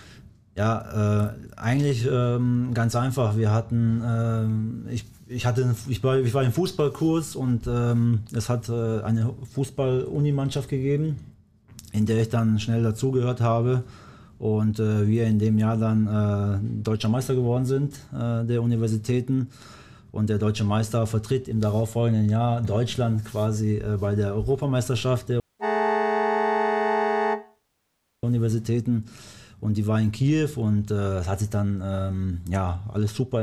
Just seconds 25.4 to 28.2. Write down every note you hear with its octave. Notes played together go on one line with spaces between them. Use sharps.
A3 G#4 F#5 A5 A#5